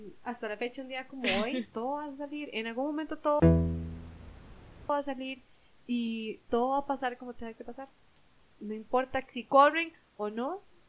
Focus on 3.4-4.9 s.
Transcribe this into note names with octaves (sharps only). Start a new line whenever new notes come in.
E2 E3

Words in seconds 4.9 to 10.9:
va a salir y todo va a pasar como tenga que pasar. No importa si corren o no,